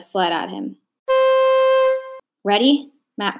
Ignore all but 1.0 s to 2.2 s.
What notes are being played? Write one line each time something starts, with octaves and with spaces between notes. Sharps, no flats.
C5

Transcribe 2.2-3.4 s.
Ready? Matt